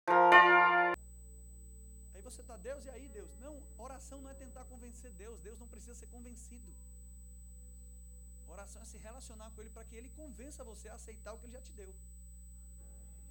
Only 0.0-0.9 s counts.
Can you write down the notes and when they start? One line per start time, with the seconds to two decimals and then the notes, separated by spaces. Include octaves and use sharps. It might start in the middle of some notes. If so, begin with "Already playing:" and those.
0.07 F3 A#4
0.32 F4 A#4 D5 F5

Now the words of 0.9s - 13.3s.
Aí você está, Deus, e aí, Deus? Não, oração não é tentar convencer Deus. Deus não precisa ser convencido. Oração é se relacionar com Ele para que Ele convença você a aceitar o que Ele já te deu.